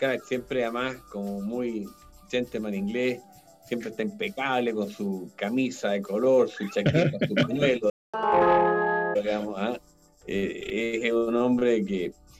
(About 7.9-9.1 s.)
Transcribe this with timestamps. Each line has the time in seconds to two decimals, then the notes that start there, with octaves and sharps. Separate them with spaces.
8.14 A3
8.23 G#3
8.32 F3
8.41 G#4